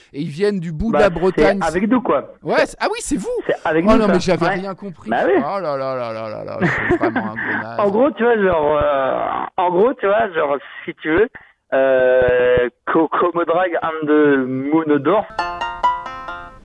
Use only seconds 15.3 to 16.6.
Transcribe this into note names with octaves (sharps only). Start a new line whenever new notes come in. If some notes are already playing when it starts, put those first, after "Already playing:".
Already playing: A3
F3 A5
F3 A#5
F3 B5
C4
F3